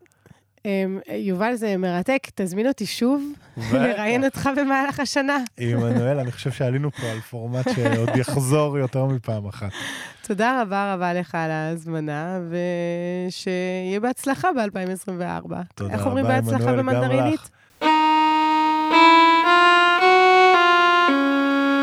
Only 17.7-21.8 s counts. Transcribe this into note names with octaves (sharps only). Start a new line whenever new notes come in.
D#4
E4
F4
F#4
F4
C#4